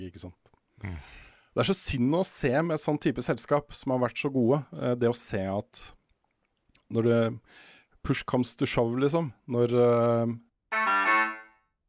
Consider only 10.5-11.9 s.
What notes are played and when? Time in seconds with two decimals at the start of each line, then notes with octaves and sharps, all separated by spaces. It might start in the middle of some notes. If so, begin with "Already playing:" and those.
10.73 A3
10.86 G2 G3
11.05 A2 A3